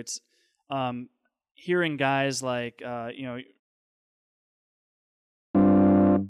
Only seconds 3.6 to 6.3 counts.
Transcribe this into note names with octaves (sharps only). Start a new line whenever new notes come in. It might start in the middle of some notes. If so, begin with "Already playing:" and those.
G2 C4 D4 F4